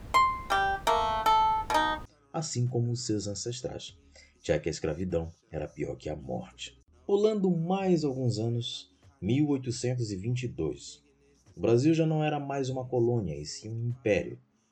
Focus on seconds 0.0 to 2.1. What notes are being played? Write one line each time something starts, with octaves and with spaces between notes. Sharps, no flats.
C6
G3 G4
A3 A#3
A4
B2 D#4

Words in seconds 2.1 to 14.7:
assim como os seus ancestrais, já que a escravidão era pior que a morte. Pulando mais alguns anos, 1822, o Brasil já não era mais uma colônia, e sim um império.